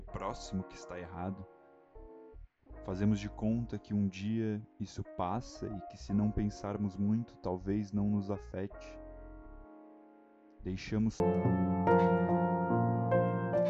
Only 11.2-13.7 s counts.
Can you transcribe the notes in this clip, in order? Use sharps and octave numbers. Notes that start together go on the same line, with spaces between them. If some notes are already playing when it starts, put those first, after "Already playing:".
Already playing: F#2 F3 A4
F#2
F3 A#4
F3
A#2
F3 C5
F3 D5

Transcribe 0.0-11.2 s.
o próximo que está errado. Fazemos de conta que um dia isso passa e que, se não pensarmos muito, talvez não nos afete. Deixamos